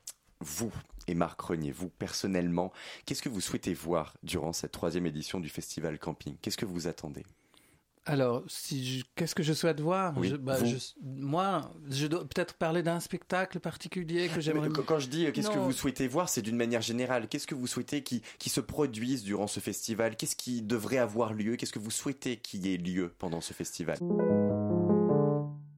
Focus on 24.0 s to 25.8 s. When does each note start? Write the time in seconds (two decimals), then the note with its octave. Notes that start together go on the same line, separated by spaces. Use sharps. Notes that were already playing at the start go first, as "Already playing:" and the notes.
Already playing: F3
24.10 G#3
24.19 B4
24.29 G#2
24.49 G#2
24.70 F3
24.89 G#3
25.09 D3